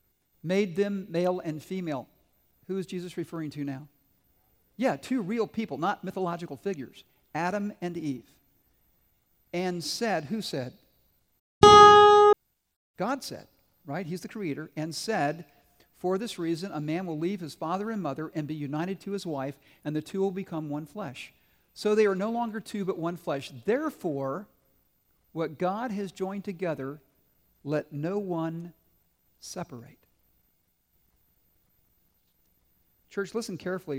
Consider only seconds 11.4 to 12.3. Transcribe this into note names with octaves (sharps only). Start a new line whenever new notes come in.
G#4